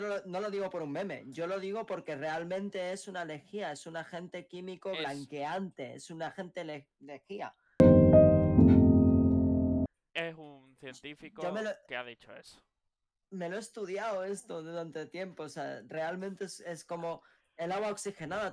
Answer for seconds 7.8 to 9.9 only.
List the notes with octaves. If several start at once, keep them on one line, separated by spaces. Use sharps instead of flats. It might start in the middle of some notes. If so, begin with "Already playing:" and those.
Already playing: G1 F2 D#3 G3 C5
D#5
G1 F2 C3 F3 A3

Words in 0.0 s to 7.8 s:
lo- no lo digo por un meme, yo lo digo porque realmente es una lejía, es un agente químico Es- blanqueante, es un agente le- lejía.